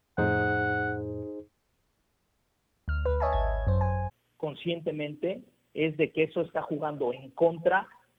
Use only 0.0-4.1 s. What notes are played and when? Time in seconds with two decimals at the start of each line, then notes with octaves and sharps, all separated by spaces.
0.18 F2 A2 D#4 G#4 C5 F#5
2.88 D2 F6
3.06 D2 B4
3.20 C#5 D#5 E5 G#5 A5
3.33 G#1 G#6
3.67 F#2 C5
3.81 G#5